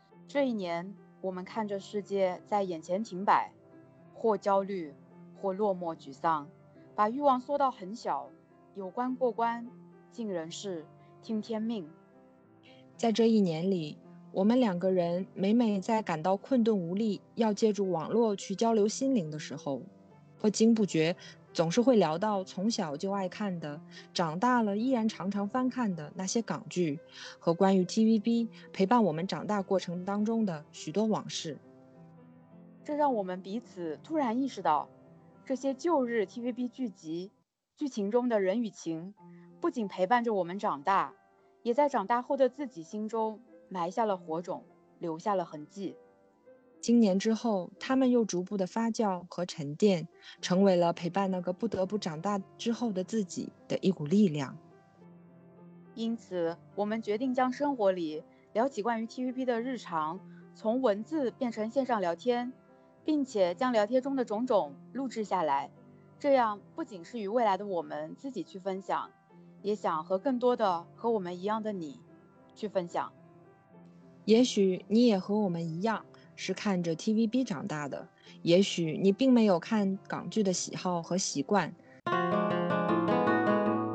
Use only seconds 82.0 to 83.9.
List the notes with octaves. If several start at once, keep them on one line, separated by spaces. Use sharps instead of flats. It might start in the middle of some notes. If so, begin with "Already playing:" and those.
F4
F3 F#4
G#3 D4
F3
G#3 D4
A2 F4
G#3 B3
A2 F#4
G#3 B3
A2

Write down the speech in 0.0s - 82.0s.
这一年，我们看着世界在眼前停摆，或焦虑，或落寞沮丧，把欲望缩到很小，有关过关，尽人事，听天命。在这一年里，我们两个人每每在感到困顿无力，要借助网络去交流心灵的时候，不经不觉。总是会聊到从小就爱看的，长大了依然常常翻看的那些港剧，和关于 TVB 陪伴我们长大过程当中的许多往事。这让我们彼此突然意识到，这些旧日 TVB 剧集 剧情中的人与情，不仅陪伴着我们长大，也在长大后的自己心中埋下了火种，留下了痕迹。今年之后，他们又逐步的发酵和沉淀，成为了陪伴那个不得不长大之后的自己的一股力量。因此，我们决定将生活里 聊起关于 TVB 的日常，从文字变成线上聊天，并且将聊天中的种种录制下来。这样不仅是与未来的我们自己去分享，也想和更多的和我们一样的你去分享。也许你也和我们一样。是看着 TVB 长大的，也许你并没有看港剧的喜好和习惯，